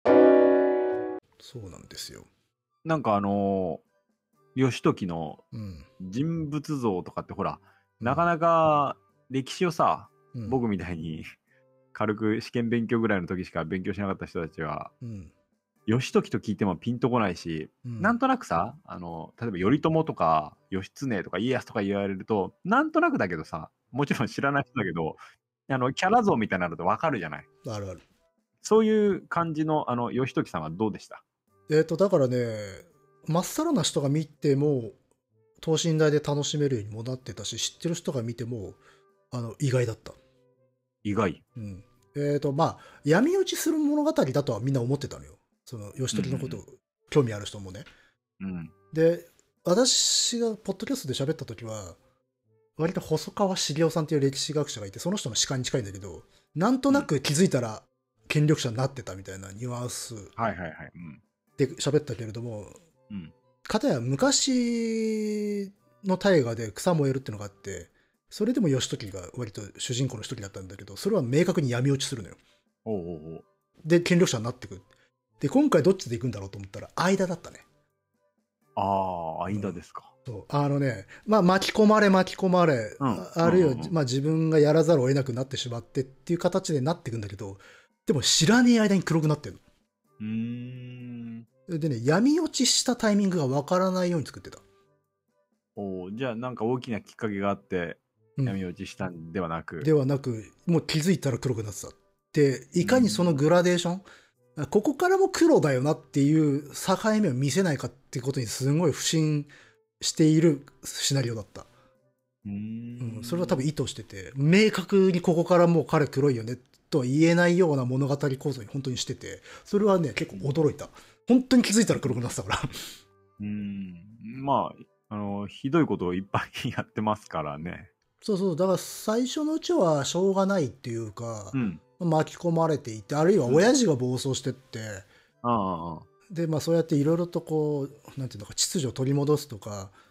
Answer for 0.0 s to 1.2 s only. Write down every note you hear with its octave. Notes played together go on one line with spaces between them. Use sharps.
C#4 D#4 F#4 B4 C#5 D5